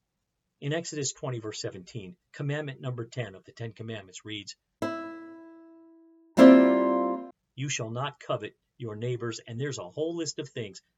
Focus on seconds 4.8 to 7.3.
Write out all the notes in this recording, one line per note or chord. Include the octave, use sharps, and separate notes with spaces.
E4
G3 A#3 C4 E4 F4 D5